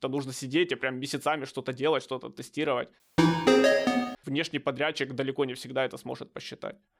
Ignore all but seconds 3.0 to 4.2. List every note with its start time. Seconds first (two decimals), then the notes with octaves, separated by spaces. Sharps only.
3.18 E3 D#4 E4
3.47 C4 G#4 C5
3.64 C#5 D#5
3.87 B3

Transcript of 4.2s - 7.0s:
Внешний подрядчик далеко не всегда это сможет посчитать.